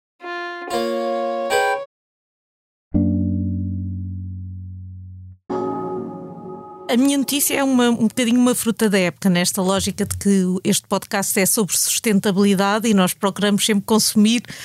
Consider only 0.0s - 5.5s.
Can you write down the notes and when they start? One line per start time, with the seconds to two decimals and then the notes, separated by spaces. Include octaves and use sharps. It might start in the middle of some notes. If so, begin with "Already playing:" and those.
0.22 F4
0.71 A#3 F4 C#5
1.50 D#4 G#4 B4 G5
2.94 F#2 A#3 D4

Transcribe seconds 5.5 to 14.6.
A minha notícia é uma, um bocadinho uma fruta da época, nesta lógica de que este podcast é sobre sustentabilidade e nós procuramos sempre consumir